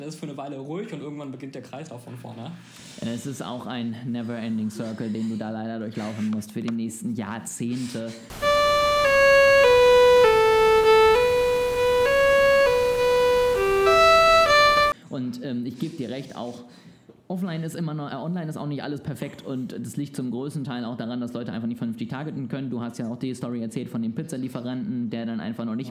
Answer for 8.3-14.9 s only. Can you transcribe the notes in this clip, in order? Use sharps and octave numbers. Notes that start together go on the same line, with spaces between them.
D5
C#5
B4
A4
A4
B4
B4
C#5
B4
B4
G4
E5
D5